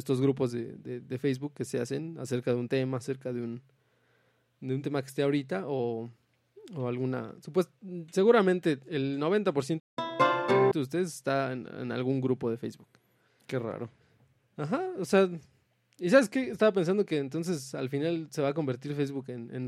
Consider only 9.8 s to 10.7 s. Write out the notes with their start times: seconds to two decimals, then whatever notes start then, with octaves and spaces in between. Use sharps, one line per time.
9.98 E4
10.20 D4 F4 C5
10.48 C3 G3 A4